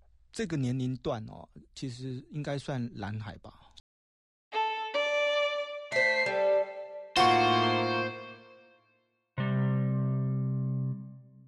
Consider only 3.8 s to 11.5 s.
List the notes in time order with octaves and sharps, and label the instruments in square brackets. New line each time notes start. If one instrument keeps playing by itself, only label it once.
[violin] A4
D5
[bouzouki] A3 C5 [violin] B6 C7
[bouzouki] G3 [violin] A4
[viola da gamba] A2 A#3 D#4 [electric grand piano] F4 C#6 [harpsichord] F#4 [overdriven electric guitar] C5
[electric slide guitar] C3 G3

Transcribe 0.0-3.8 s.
这个年龄段哦，其实应该算蓝海吧。